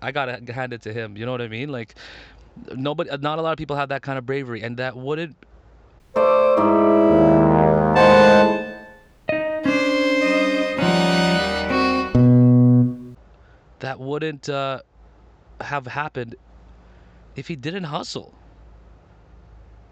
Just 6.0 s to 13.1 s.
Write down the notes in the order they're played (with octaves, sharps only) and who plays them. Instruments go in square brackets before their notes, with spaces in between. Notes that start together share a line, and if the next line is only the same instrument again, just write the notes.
[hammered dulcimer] A3 D5 [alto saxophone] C5
[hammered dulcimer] G#2 D5 [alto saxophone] E4
[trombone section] D#2
[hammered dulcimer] A2 [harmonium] G#3 C5 F#5 [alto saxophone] A5
[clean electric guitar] D#4 D#5
[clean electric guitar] C#4 D4 [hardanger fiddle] C5
[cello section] G3 D#5
[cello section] D#2 G3 [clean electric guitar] F3 C#4 [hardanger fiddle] D#4 F#5
[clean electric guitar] C4 [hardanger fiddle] F#4
[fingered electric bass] B2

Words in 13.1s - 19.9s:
that wouldn't uh, have happened if he didn't hustle.